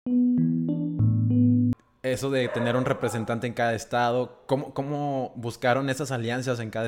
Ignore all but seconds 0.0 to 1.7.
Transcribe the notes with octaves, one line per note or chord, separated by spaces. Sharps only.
B3
E3
D4
A2
B3